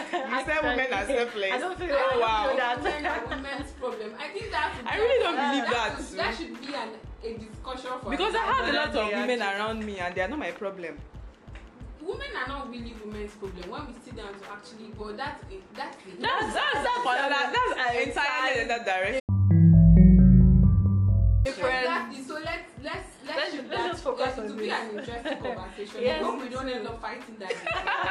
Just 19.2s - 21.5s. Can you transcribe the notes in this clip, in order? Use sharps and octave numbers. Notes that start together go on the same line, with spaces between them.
G2
E3
A1
F#3
C3
E2
G2
G2
A1